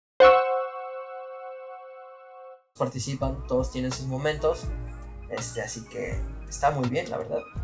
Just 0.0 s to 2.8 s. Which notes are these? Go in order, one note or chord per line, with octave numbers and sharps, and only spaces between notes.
C5 F#5 C#6 E6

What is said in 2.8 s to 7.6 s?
participan, todos tienen sus momentos este, así que está muy bien, la verdad.